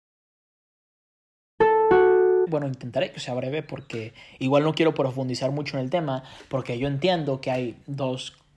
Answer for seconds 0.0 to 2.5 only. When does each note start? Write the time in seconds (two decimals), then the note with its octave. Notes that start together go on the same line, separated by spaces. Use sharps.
1.60 A4
1.91 F#4